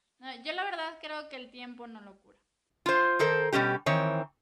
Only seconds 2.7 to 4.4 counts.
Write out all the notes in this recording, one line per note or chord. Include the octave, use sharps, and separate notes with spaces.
F4 C5
D#3 A4 A#4 C5
B2 G3 C#4 G4
D#3 E3 C4 C#5